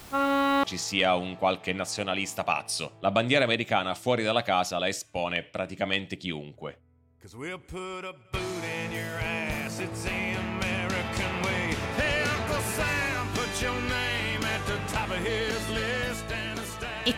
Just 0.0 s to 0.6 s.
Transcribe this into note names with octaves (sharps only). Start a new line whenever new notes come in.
C#4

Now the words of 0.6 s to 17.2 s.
ci sia un qualche nazionalista pazzo. La bandiera americana fuori dalla casa la espone praticamente chiunque. Your name E